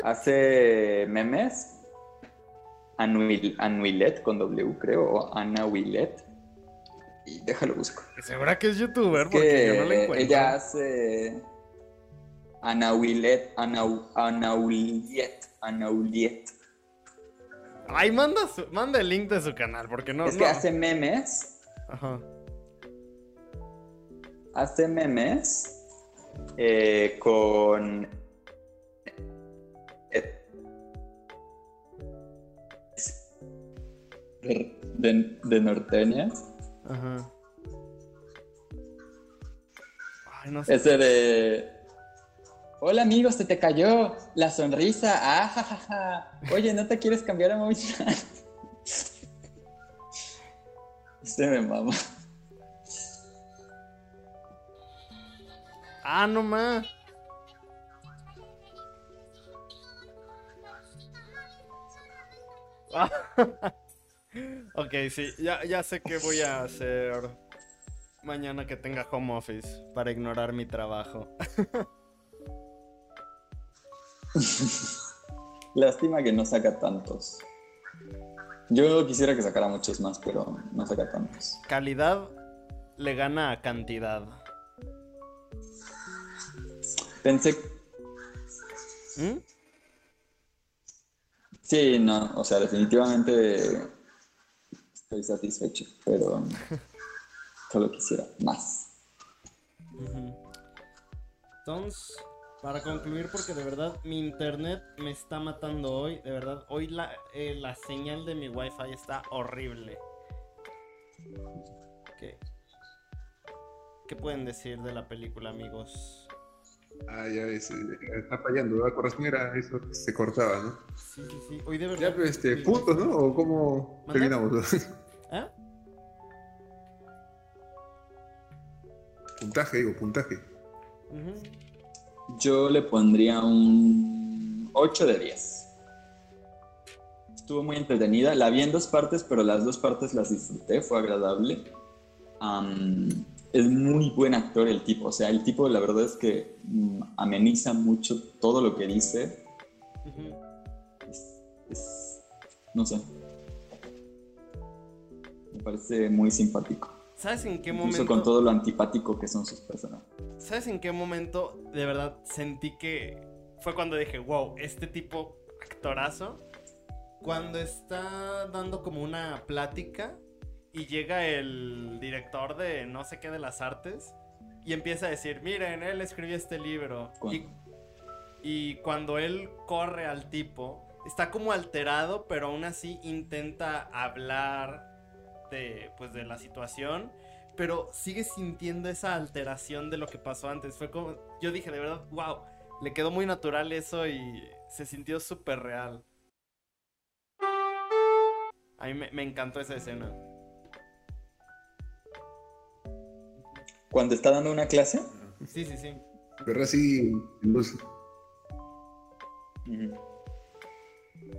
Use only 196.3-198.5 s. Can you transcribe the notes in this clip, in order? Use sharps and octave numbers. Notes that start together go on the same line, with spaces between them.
G4
A4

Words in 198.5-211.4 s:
A mí me, me encantó esa escena. Cuando está dando una clase, Sí, sí, sí. Pero así, luz. ujú,